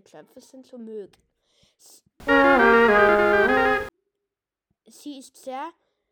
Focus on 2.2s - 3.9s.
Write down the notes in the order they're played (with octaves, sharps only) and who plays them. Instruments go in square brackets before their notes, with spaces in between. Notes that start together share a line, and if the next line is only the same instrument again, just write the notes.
[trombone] C#4 [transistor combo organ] A#4
[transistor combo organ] F4
[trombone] A#3 [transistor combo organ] G4
[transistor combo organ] A#4
[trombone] G#3 [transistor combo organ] G#4
[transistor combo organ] G4
F4
F4
G4
[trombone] C4 [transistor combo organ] G#4
[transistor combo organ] A#4
G#4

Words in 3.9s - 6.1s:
Sie ist sehr